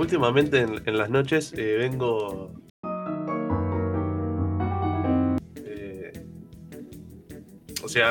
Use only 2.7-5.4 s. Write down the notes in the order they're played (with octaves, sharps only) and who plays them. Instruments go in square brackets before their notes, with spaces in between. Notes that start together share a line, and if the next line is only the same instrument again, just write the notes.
[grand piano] F#3 D#5 D#6
D#3 E5 E6
A#3 C#5 C#6
F#2 B4 B5
F#3 A#4 A#5
D#3 G4 G5
A#3
F#2
G3 F#4 F#5
G4 G5
D#3 F#4 F#5
E4 E5
C4 D#5